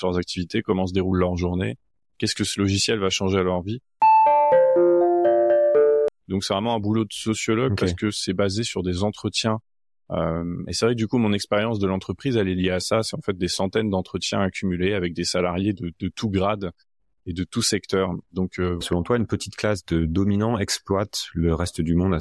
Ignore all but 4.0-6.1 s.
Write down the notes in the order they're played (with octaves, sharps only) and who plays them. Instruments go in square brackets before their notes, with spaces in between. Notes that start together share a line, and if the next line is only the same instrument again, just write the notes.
[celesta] A5
D5
C5
F4
F5
D5
D5
A4